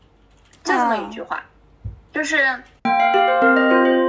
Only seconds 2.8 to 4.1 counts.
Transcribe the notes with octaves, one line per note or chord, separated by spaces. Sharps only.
A#3 G5
F5
G4 F5
C5
C4 A#4
D#5
F4 C5
C5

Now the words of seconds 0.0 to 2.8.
就这么一句话，就是，